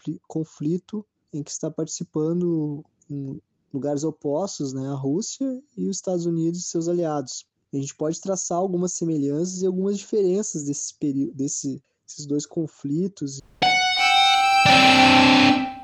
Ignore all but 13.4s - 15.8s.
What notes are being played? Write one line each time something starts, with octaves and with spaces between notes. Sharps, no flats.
F#5
G5 E6
C4 D4